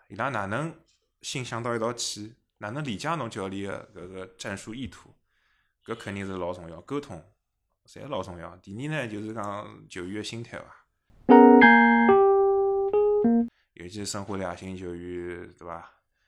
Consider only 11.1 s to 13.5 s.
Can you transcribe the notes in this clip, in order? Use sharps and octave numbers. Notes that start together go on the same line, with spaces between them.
B3 C#4 G#4 A#4 F#5 A#5
A#3 G#5 A#5 G6 G#6 C7
G4
G#4
A#3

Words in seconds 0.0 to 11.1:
伊拉哪能心想到一道去？哪能理解侬教练个搿个战术意图？搿肯定是老重要，沟通侪老重要。第二呢，就是讲球员的心态伐，